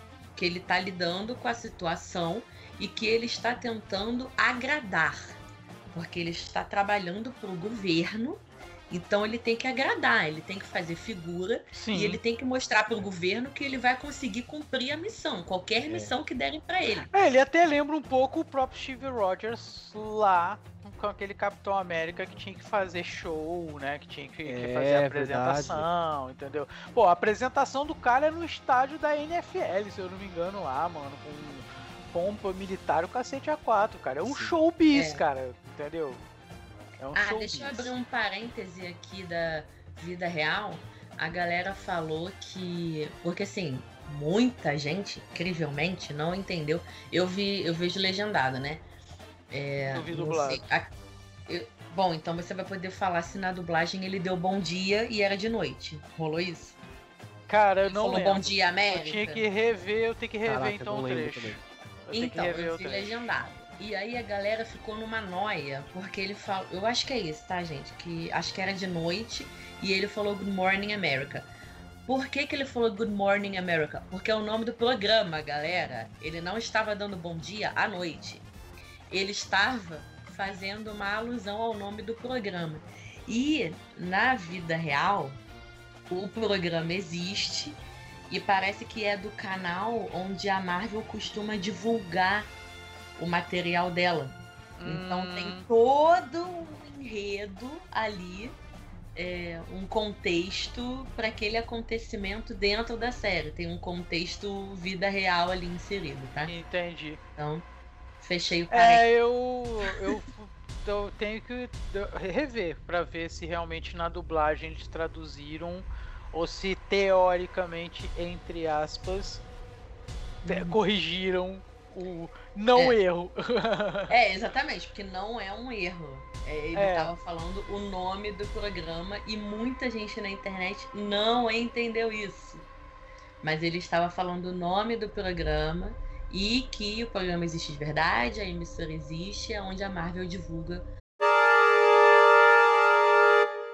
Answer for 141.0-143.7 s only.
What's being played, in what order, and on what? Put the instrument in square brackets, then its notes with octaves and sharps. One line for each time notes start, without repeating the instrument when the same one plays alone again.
[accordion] G#4 A#4 D5 A5